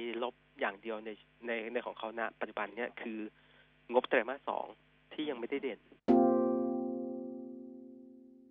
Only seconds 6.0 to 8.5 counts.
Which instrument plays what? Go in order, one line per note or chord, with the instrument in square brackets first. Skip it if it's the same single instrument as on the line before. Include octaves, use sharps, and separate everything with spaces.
[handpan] A#3 C4 F4 G4